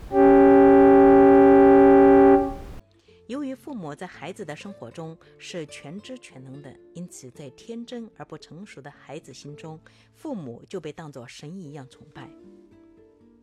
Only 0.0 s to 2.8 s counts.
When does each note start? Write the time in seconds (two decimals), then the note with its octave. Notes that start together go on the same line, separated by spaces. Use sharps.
0.13 C#4 G4